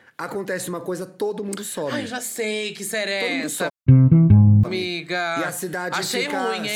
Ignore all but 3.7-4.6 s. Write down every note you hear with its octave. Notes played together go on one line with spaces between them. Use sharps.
C3
E3
G#2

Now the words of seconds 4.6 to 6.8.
amiga. E a cidade Achei fica- ruim, hein?